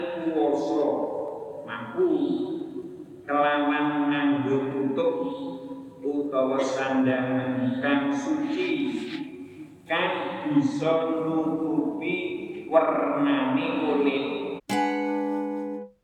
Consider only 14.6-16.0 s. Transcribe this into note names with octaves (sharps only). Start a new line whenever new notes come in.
G#3 D4 B4 F#5